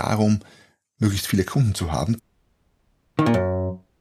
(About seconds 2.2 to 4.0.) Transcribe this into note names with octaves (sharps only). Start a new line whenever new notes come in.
D#3
A#2
F#2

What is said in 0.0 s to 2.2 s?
darum, möglichst viele Kunden zu haben.